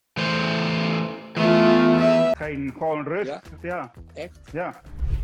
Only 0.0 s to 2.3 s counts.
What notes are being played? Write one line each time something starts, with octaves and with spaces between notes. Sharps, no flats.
E3 A3 C5
E3 A3 B3 F4
E5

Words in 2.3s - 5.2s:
geen, gewoon rust. Ja? Ja, Echt? ja.